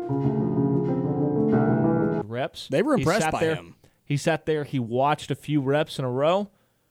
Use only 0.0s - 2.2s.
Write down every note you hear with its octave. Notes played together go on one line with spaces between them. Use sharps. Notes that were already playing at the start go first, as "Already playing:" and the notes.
Already playing: F4
C#3
D2
F3
C#3
F3
C4
D3
D3
A3
C2
E3
E3
G#3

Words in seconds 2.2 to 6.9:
reps. They were impressed by there- him. He sat there, he watched a few reps in a row,